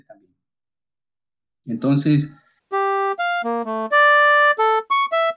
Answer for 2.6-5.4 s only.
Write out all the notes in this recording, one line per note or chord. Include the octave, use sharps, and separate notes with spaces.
G4
F5
A#3
A3
D5
A4
C#6
E5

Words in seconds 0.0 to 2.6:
también. Entonces,